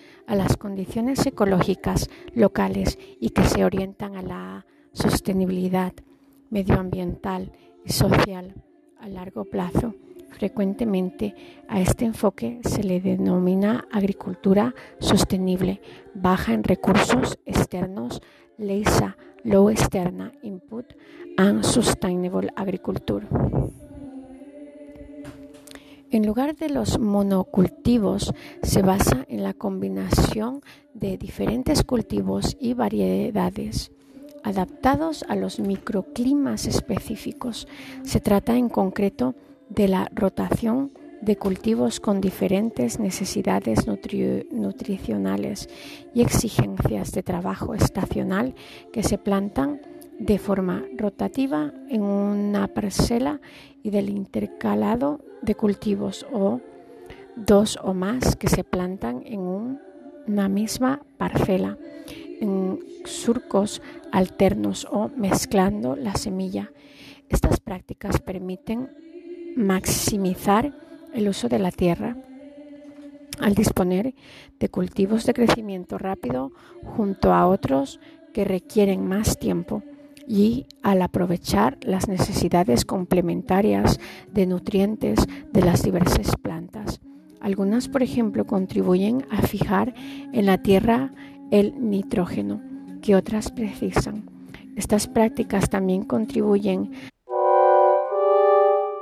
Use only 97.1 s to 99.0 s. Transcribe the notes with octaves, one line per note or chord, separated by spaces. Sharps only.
F#4 B4 C5 D5 F#5 G5
G4 G#4 D5